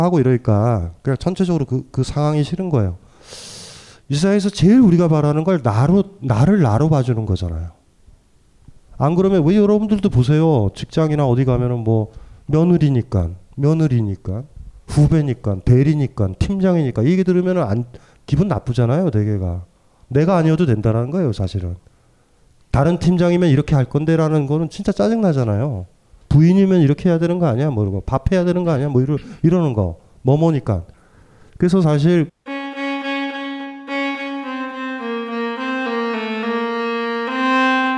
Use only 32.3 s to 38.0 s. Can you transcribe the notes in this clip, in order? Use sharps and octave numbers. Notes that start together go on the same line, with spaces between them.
C#4
C#4
C#4
C#4
C#4
C#4
C4
C4
A#3
A#3
C4
A#3
A3
A#3
C4